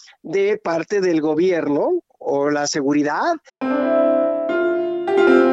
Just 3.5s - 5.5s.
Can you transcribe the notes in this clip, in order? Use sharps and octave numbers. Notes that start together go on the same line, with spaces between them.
C4
D4
E4
F4
G4
F4
C4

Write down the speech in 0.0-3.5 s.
de parte del gobierno o la seguridad,